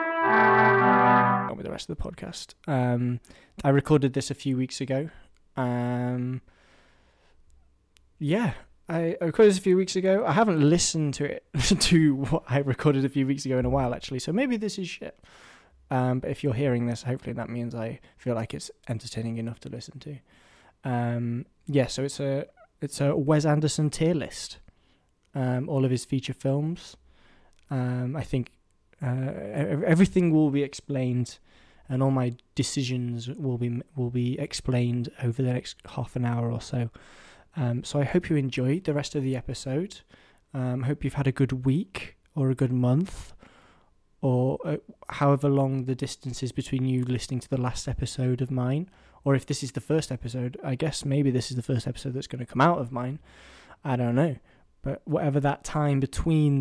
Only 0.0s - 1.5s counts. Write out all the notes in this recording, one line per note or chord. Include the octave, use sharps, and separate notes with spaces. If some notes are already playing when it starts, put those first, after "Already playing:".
Already playing: E4
B2 A3 G4
B2 G3 B3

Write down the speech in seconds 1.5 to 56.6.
on with the rest of the podcast. Um, I recorded this a few weeks ago. Um, yeah, I, recorded this a few weeks ago. I haven't listened to it to what I recorded a few weeks ago in a while actually. So maybe this is shit. Um, but if you're hearing this, hopefully that means I feel like it's entertaining enough to listen to. Um, yeah, so it's a it's a Wes Anderson tier list. Um, all of his feature films. Um, I think uh, everything will be explained, and all my decisions will be will be explained over the next half an hour or so. Um, so I hope you enjoyed the rest of the episode. Um, hope you've had a good week or a good month, or uh, however long the distance is between you listening to the last episode of mine. Or if this is the first episode, I guess maybe this is the first episode that's going to come out of mine. I don't know. But whatever that time between